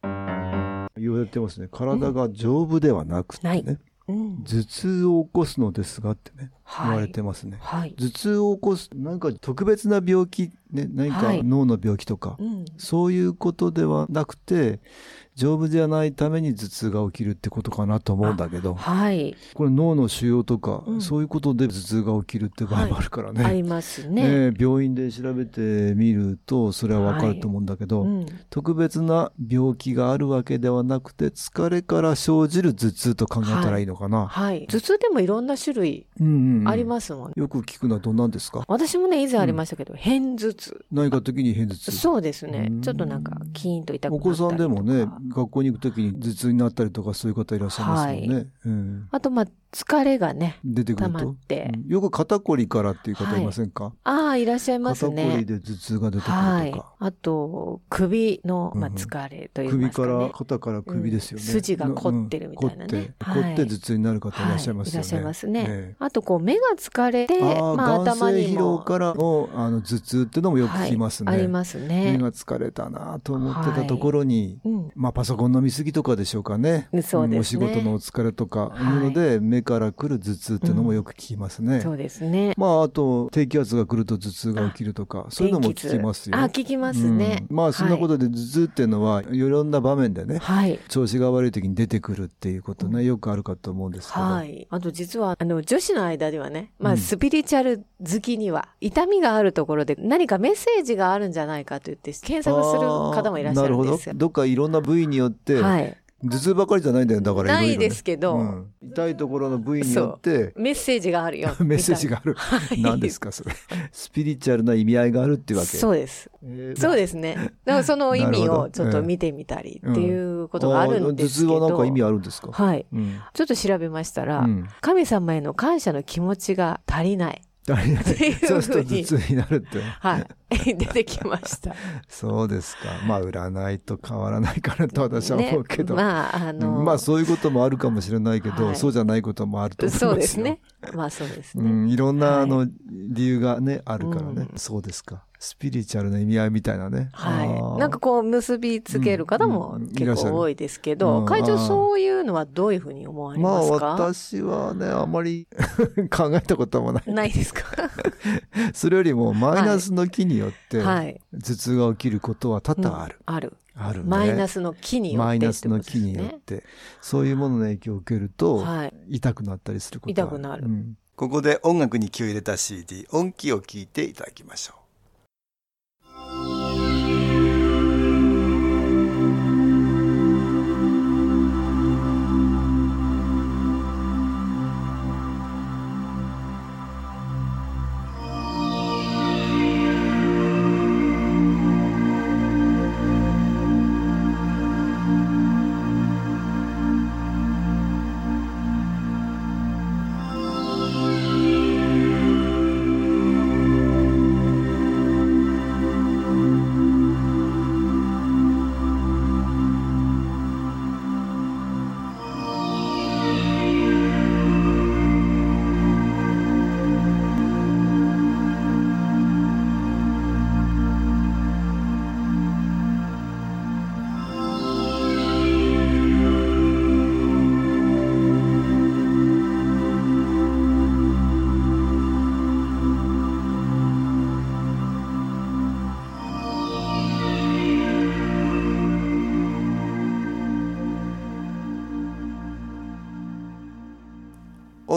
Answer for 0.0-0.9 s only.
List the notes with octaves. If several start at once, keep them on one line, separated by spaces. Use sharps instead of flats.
G2
F#2
G2